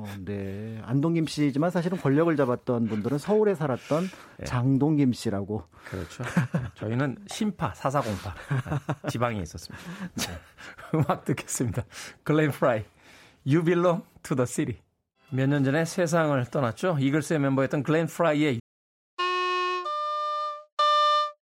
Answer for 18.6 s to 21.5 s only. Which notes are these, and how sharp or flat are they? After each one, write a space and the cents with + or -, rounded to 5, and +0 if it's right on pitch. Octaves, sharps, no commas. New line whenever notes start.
F#4 -35
D5 +35
D5 +30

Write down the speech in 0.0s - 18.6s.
네. 안동 김 씨지만 사실은 권력을 잡았던 분들은 서울에 살았던 장동 김 씨라고. 그렇죠. 저희는 심파, 사사공파. 지방에 있었습니다. 자, 음악 듣겠습니다. 글렌 프라이, You Belong to the City. 몇년 전에 세상을 떠났죠. 이글스의 멤버였던 글렌 프라이의